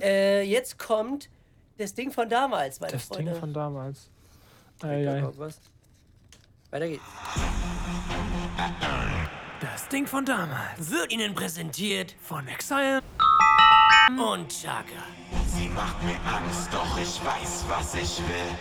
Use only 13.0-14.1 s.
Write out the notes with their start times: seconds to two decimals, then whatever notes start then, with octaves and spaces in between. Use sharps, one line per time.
13.20 C#6 D#6 E6
13.40 A5 D6 B6 D#7
13.58 A5 E6 A#6 D#7 E7 F#7
13.71 A5 F7
13.90 G6 A6 A#6 C#7 D#7 F#7